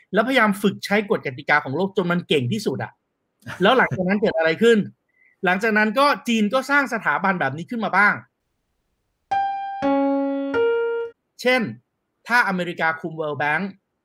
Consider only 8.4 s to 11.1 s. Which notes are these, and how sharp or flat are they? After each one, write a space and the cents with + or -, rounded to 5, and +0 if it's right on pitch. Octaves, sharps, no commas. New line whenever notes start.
G5 +10
C#4 -5
A#4 -5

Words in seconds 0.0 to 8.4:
แล้วพยายามฝึกใช้กฎกติกาของโลกจนมันเก่งที่สุดอะแล้วหลังจากนั้นเกิดอะไรขึ้นหลังจากนั้นก็จีนก็สร้างสถาบันแบบนี้ขึ้นมาบ้าง